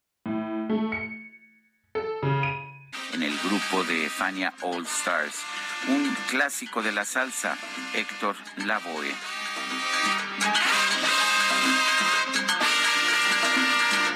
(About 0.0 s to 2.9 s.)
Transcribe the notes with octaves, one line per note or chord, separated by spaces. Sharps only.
A2
A3
C#7
A4
C#3
D#7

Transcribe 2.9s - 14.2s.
en el grupo de Fania All Stars. Clásico de la salsa, Héctor Lavoe.